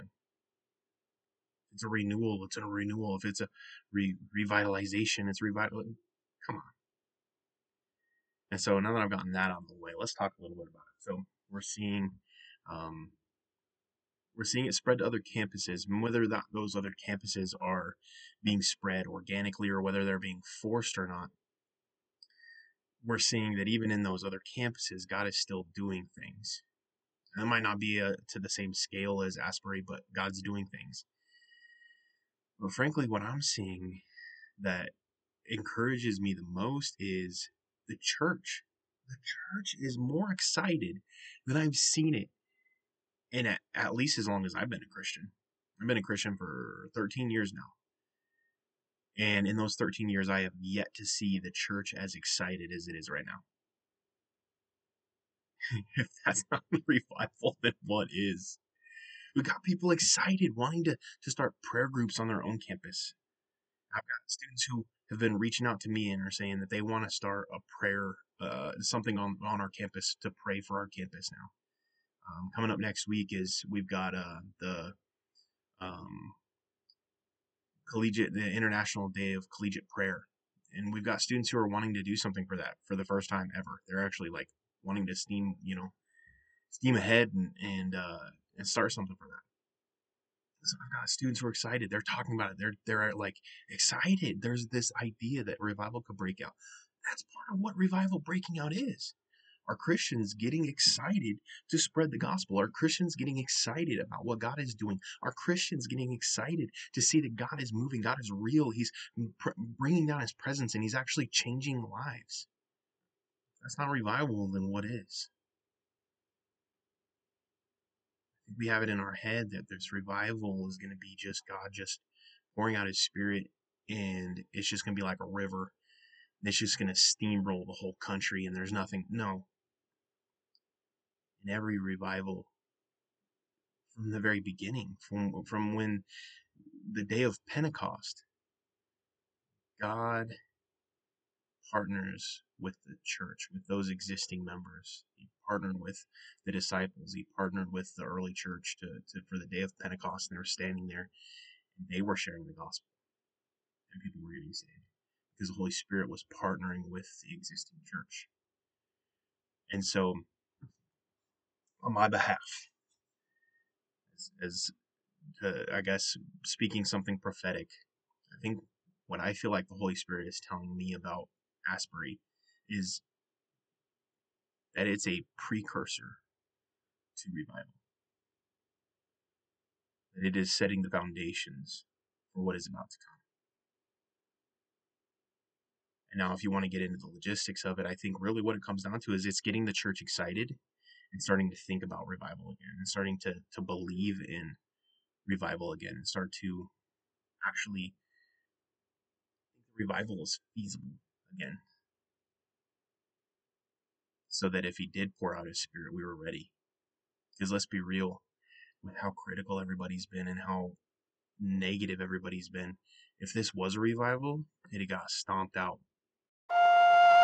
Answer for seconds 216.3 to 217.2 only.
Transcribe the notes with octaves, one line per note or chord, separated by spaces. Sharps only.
F5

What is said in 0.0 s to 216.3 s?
If it's a renewal, it's a renewal. If it's a re- revitalization, it's revital. Come on. And so now that I've gotten that out of the way, let's talk a little bit about it. So we're seeing um, we're seeing it spread to other campuses, and whether that those other campuses are being spread organically or whether they're being forced or not, we're seeing that even in those other campuses, God is still doing things. It might not be a, to the same scale as Asbury, but God's doing things. But frankly, what I'm seeing that encourages me the most is the church. The church is more excited than I've seen it in at, at least as long as I've been a Christian. I've been a Christian for 13 years now. And in those 13 years, I have yet to see the church as excited as it is right now. if that's not revival, then what is? We got people excited, wanting to, to start prayer groups on their own campus. I've got students who have been reaching out to me and are saying that they want to start a prayer, uh, something on, on our campus to pray for our campus now. Um, coming up next week is we've got uh, the um, collegiate, the International Day of Collegiate Prayer, and we've got students who are wanting to do something for that for the first time ever. They're actually like wanting to steam, you know, steam ahead and and uh, and start something for that. So I've got students who are excited. They're talking about it. They're they're like excited. There's this idea that revival could break out. That's part of what revival breaking out is. Are Christians getting excited to spread the gospel? Are Christians getting excited about what God is doing? Are Christians getting excited to see that God is moving? God is real. He's pr- bringing down his presence and he's actually changing lives. that's not revival, then what is? I think we have it in our head that this revival is going to be just God just pouring out his spirit and it's just going to be like a river. It's just going to steamroll the whole country and there's nothing. No, in every revival from the very beginning, from, from when the day of Pentecost, God partners with the church, with those existing members. He partnered with the disciples. He partnered with the early church to, to for the day of Pentecost, and they were standing there, and they were sharing the gospel, and people were getting saved because the Holy Spirit was partnering with the existing church. And so on my behalf as, as uh, I guess speaking something prophetic. I think what I feel like the Holy Spirit is telling me about Asbury is that it's a precursor to revival. That it is setting the foundations for what is about to come. And now, if you want to get into the logistics of it, I think really what it comes down to is it's getting the church excited and starting to think about revival again and starting to to believe in revival again and start to actually think revival is feasible again. So that if he did pour out his spirit we were ready. Because let's be real with how critical everybody's been and how negative everybody's been if this was a revival it got stomped out